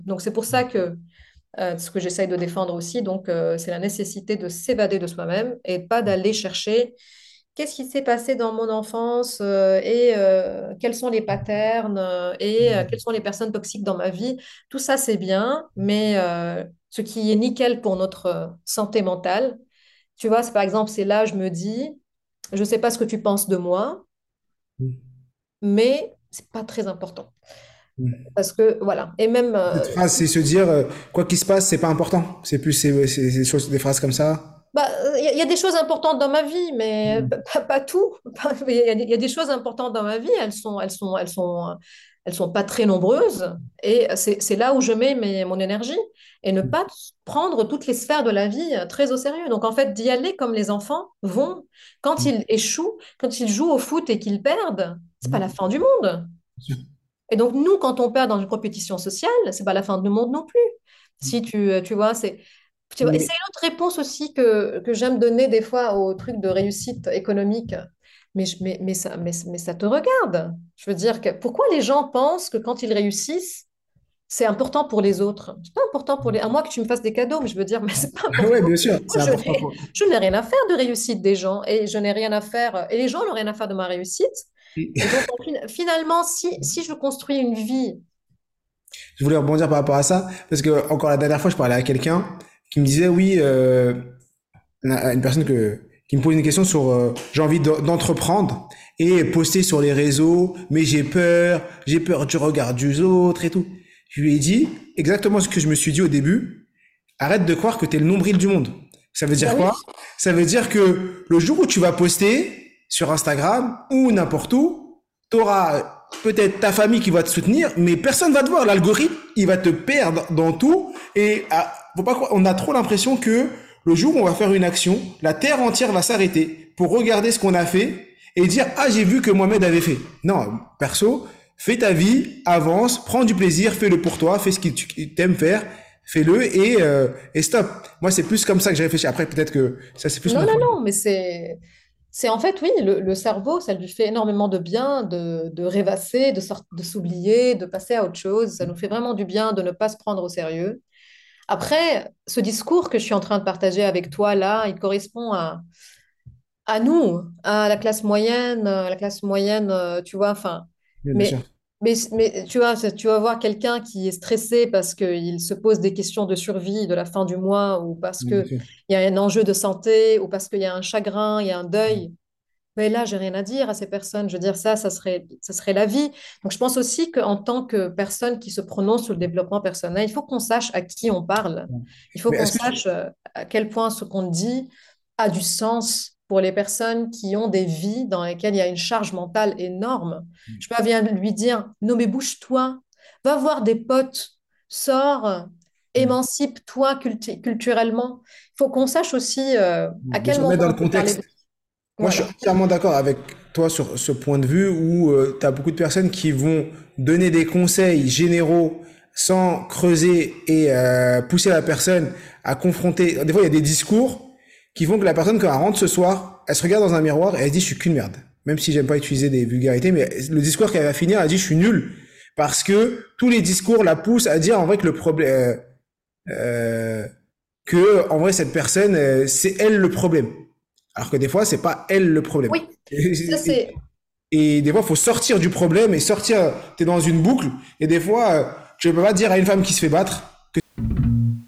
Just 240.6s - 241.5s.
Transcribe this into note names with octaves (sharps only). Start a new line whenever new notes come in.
A2
E3
F#3
B2
A#2